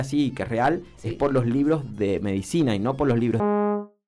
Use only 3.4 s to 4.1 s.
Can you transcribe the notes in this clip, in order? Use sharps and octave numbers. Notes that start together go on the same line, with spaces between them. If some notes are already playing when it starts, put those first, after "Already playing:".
Already playing: G#3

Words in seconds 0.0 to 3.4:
así, que es real, es por los libros de medicina y no por los libros